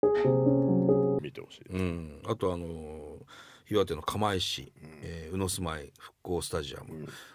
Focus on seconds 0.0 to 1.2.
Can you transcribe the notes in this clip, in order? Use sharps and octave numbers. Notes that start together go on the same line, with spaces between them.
G#4
C3
C#4
F#3
G#4